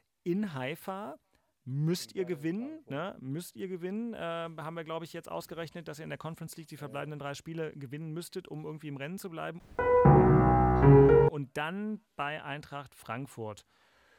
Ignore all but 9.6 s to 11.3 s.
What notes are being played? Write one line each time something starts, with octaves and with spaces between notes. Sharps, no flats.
B4
B1
C#3
A#4